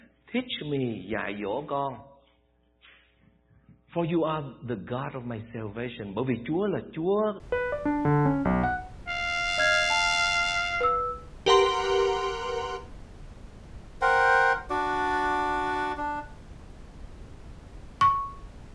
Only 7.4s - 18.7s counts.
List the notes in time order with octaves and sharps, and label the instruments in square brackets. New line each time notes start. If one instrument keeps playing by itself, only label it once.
[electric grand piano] B4
D5
D4
D3
C#4
B1
F#5
[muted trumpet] F5
[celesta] D#5 F6 G#6
A5
B4 E6
[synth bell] G4 A#4 B4 F#5 A#5 C6
[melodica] A#4 C5 F#5 G5
D4 F#4 D5
D4
[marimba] C#6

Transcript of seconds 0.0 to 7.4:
Teach me, dạy dỗ con. For you are the God of my salvation. Bởi vì Chúa là Chúa